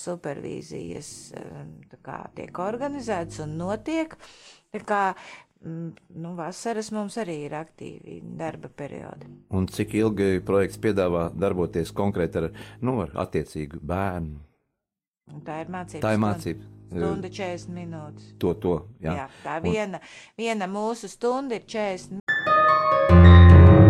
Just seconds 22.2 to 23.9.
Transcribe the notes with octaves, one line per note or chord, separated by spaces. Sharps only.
A6
D#5
C#6
C#5
F2
A#6
F#1
G#2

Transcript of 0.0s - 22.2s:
supervīzijas eh, kā, tiek organizētas un notiek. Tā kā nu, vasaras mums arī ir aktīvi darba periodi. Un cik ilgi projekts piedāvā darboties konkrēti ar, nu, ar attiecīgu bērnu? Un tā ir mācība. Tā ir mācība. Stunda 40 minūtes. To, to, jā. Jā, tā Un- viena, viena mūsu stunda ir 40